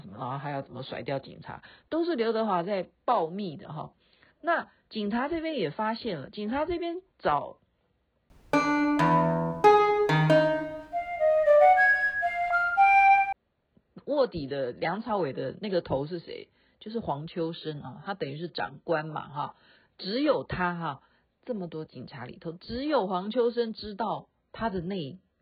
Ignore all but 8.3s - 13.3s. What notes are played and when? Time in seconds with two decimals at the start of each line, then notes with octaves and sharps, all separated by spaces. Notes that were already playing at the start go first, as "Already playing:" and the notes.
8.53 D4
8.99 E2
9.64 G#4
10.09 D#3
10.30 D#4
10.93 F5
11.19 D#5
11.45 D5
11.60 F#5
11.77 G#6
12.22 F5
12.52 F6
12.76 G5